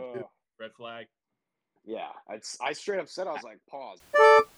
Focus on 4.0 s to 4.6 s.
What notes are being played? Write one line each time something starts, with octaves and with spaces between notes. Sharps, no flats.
A4 D5 D6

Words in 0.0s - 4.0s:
Uh, Red flag. Yeah, I, I straight up said I was like, pause.